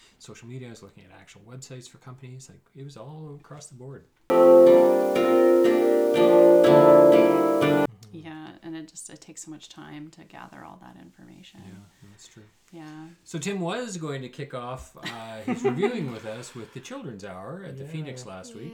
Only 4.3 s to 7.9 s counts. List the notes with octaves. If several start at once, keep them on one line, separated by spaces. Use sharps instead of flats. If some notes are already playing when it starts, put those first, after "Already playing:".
Already playing: F3 A3 C4 G4
G3 A#3 D4
C4 F4 A#4
A#3 D4 G4 A#4
F3 A#3 D4 G4
D3 F3 A#3 E4
G3 A#3 E4
D3 G3 D4